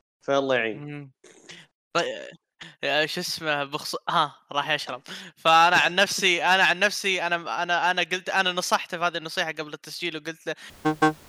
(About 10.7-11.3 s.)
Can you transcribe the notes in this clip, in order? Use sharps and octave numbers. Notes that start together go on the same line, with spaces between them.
D#3
D#3